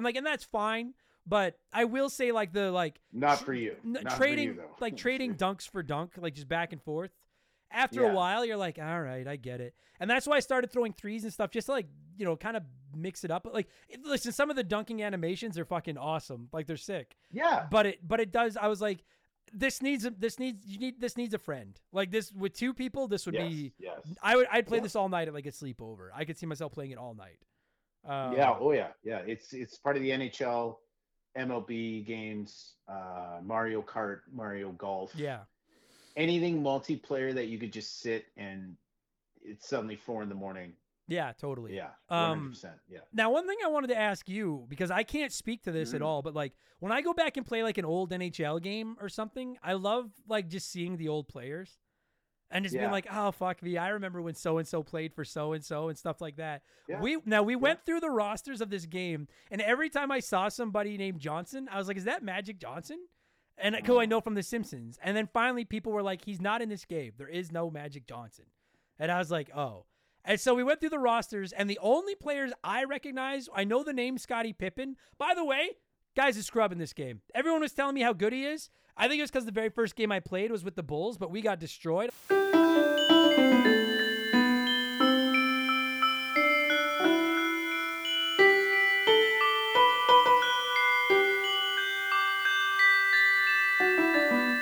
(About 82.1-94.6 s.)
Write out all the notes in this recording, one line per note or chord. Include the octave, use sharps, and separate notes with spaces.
G4 G6
E4
G6
D4
F#7
E4
D4
C7
C4
B3
A3 A6
A6
B3 A6
G7
C4 E6
D7
E6
E6
D4 C7
D4 F#6
F#4
E4 F#6
F#6
D7
F#7
G4 B6
D7
A4 G7
D6
B4 G7
B4 G7
B4
F#6
C7
G4 C7
F#7
G6
D6
G6
B6
A6
E7
F#4 A6
E4
D4 A6
B3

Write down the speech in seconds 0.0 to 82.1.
And like, and that's fine. But I will say like the like Not for you. n- Not for trading you, though. like trading dunks for dunk, like just back and forth. After a while, you're like, all right, I get it, and that's why I started throwing threes and stuff, just to like you know, kind of mix it up. But like, listen, some of the dunking animations are fucking awesome, like they're sick Yeah. but it but it does i was like this needs this needs you need this needs a friend like this with two people this would Yes. be yes. i would i'd play Yeah. this all night at like a sleepover i could see myself playing it all night um, yeah. Oh yeah. Yeah. It's it's part of the NHL, MLB games, uh, Mario Kart, Mario Golf. yeah Anything multiplayer that you could just sit and it's suddenly four in the morning. yeah totally Yeah. Um, 100%. Yeah. now one thing i wanted to ask you because i can't speak to this at Mhm. all but like when i go back and play like an old nhl game or something i love like just seeing the old players and just being Yeah. like oh fuck me i remember when so and so played for so and so and stuff like that Yeah. We now we went through the rosters of this game, and every time I saw somebody named Johnson, I was like, "Is that Magic Johnson?" And who I know from The Simpsons. And then finally, people were like, "He's not in this game. There is no Magic Johnson." And I was like, "Oh." And so we went through the rosters, and the only players I recognize, I know the name Scottie Pippen. By the way, guy's a scrub in this game. Everyone was telling me how good he is. I think it was because the very first game I played was with the Bulls, but we got destroyed.